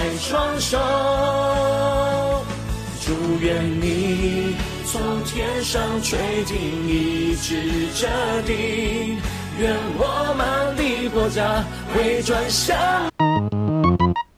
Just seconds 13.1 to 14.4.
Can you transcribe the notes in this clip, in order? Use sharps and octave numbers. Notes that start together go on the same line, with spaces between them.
D#3 A#5
G#2
G#2
D#3
F2 C#6
F2 B5
A#5